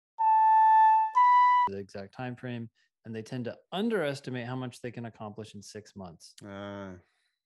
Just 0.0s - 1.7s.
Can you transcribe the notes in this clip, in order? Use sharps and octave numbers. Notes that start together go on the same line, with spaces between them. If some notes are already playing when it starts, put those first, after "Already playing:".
A5
B5